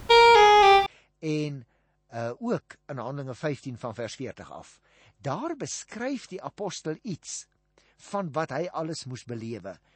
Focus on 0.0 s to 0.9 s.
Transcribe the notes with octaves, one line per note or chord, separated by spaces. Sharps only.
A#4
G#4
G4